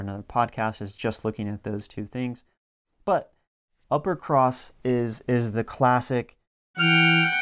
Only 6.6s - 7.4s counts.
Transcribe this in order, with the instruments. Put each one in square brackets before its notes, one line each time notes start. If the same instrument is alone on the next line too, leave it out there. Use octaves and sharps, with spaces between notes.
[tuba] E3 [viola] F#5 G5 [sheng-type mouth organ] F6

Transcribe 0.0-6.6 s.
another podcast is just looking at those two things. But upper cross is is the classic.